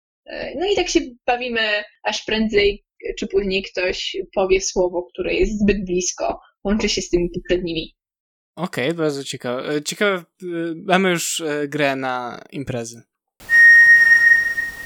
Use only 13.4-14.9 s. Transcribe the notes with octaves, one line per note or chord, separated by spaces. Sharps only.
A#6